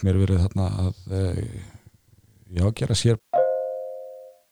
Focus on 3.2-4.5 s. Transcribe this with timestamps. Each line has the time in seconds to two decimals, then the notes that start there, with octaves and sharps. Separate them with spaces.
3.33 C5 D#5 F5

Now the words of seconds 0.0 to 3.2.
mér verið þarna að e, já, gera sér